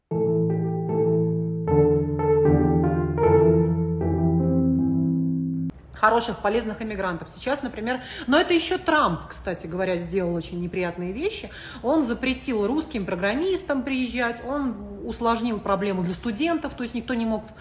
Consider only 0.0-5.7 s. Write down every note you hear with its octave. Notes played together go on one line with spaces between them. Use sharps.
A2 E3 A4
G4
A2 E3 A4
E2 D3 A4
A4
E2 D3 G4
F4
A#4
F2 E3 A4
F2 E3 G4
C4
G2 E3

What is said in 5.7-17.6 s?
хороших, полезных иммигрантов. Сейчас, например, но это еще Трамп, кстати говоря, сделал очень неприятные вещи. Он запретил русским программистам приезжать, он усложнил проблему для студентов, то есть никто не мог